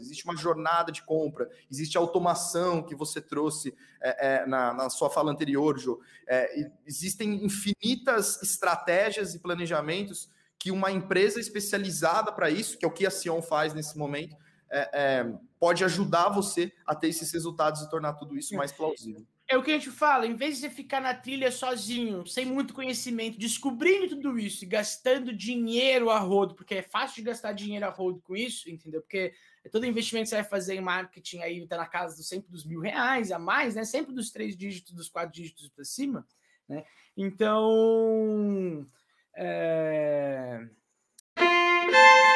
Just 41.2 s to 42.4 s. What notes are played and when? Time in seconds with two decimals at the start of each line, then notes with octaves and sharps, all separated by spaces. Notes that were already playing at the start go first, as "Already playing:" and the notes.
41.38 F4
41.91 C5 A5